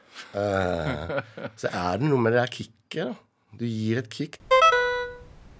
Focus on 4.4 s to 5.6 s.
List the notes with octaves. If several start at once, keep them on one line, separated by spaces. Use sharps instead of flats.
C5
E5
B4